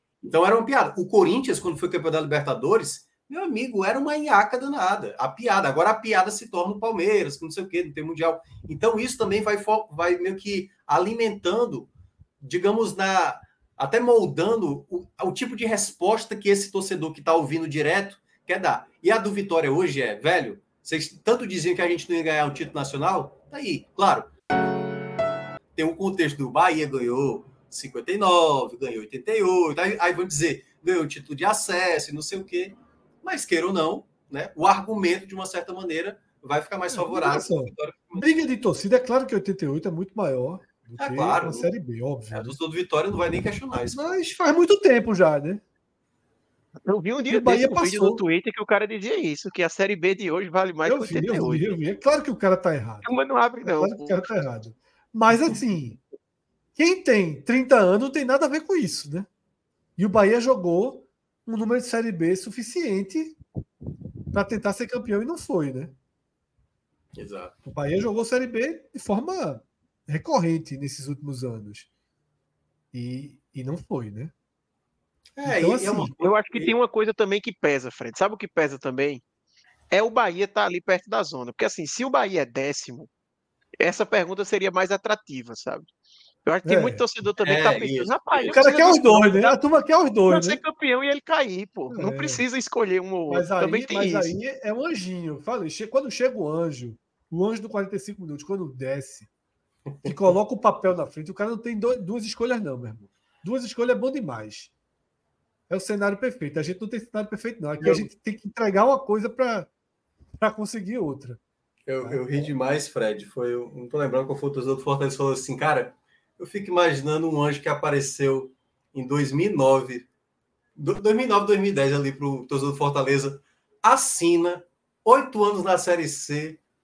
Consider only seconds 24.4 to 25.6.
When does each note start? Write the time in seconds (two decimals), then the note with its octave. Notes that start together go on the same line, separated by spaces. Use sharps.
24.50 C#3 F#3 A3 F#5
25.19 E5